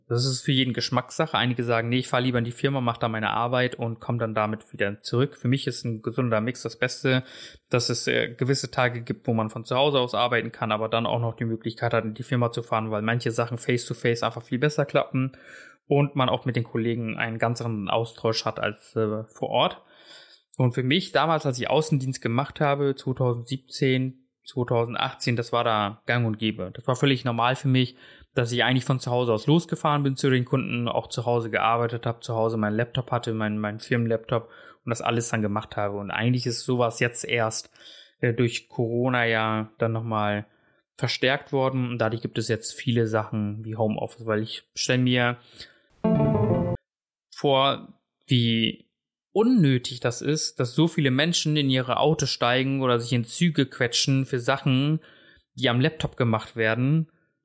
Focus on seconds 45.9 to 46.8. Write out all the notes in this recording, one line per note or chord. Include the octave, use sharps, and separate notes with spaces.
F3 A3
D3 A3
B2
G#2 G#3
A2
B2 F3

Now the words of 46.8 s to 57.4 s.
vor, wie unnötig das ist, dass so viele Menschen in ihre Autos steigen oder sich in Züge quetschen für Sachen, die am Laptop gemacht werden